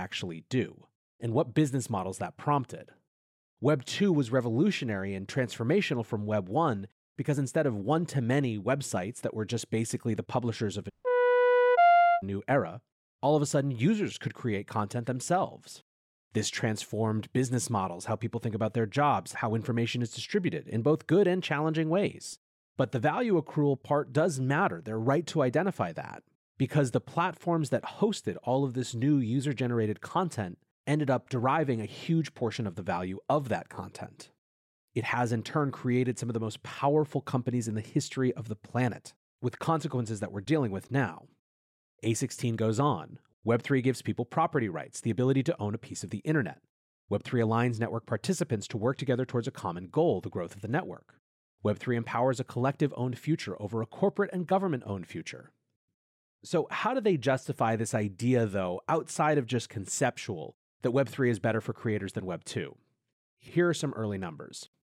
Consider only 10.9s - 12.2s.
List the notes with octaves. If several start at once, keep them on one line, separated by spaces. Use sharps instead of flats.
B4
F5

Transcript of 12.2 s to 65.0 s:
new era, all of a sudden users could create content themselves. This transformed business models, how people think about their jobs, how information is distributed in both good and challenging ways. But the value accrual part does matter. They're right to identify that because the platforms that hosted all of this new user generated content ended up deriving a huge portion of the value of that content. It has in turn created some of the most powerful companies in the history of the planet, with consequences that we're dealing with now. A16 goes on. Web3 gives people property rights, the ability to own a piece of the internet. Web3 aligns network participants to work together towards a common goal, the growth of the network. Web3 empowers a collective owned future over a corporate and government owned future. So, how do they justify this idea, though, outside of just conceptual, that Web3 is better for creators than Web2? Here are some early numbers.